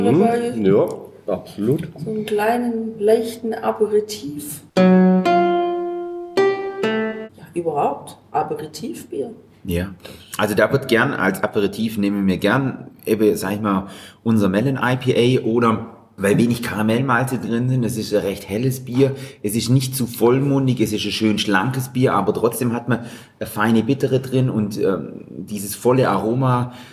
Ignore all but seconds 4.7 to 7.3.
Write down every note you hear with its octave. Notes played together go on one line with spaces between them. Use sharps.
F#3
F4
G4
A3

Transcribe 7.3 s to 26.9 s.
Ja, überhaupt. Aperitivbier. Ja, also da wird gern als Aperitif nehmen wir gern eben, sag ich mal, unser Melon IPA oder weil wenig Karamellmalze drin sind. Es ist ein recht helles Bier. Es ist nicht zu vollmundig. Es ist ein schön schlankes Bier, aber trotzdem hat man eine feine Bittere drin und ähm, dieses volle Aroma